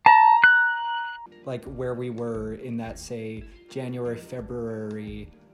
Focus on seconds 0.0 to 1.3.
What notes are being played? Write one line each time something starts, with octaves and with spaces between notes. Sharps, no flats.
A5 A#5
F#6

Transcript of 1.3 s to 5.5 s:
like where we were in that say January February